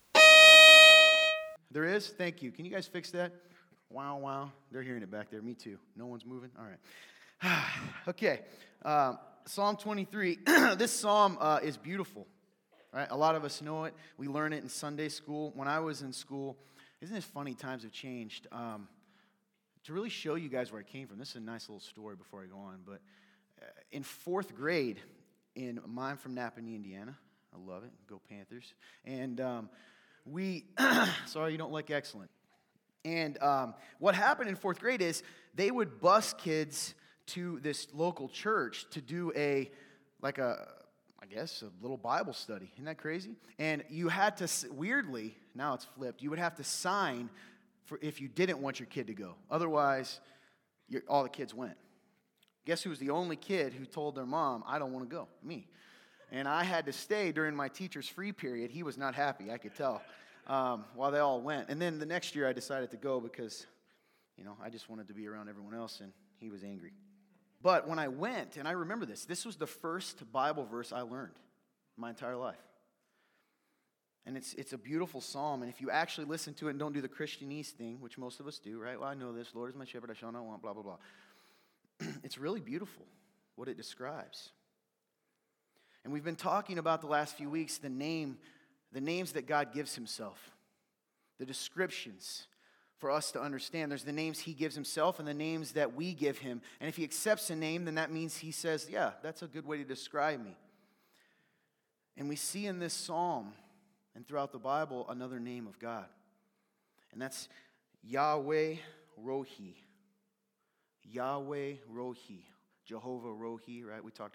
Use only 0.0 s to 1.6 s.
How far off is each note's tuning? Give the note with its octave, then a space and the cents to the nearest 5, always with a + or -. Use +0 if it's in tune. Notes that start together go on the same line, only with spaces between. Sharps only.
D#5 +20